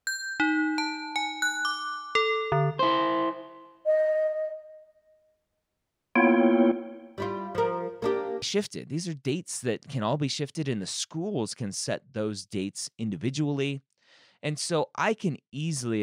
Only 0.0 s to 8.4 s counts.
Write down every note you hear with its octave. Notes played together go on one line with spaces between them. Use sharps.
G6
D#4
A5
G#5
F#6
D6
A4
D3
E4 C5
D#5
A#3 B3 E4 F4 C#5 G5
G3 E4 F4
F3 A#4
A#3 D4 G4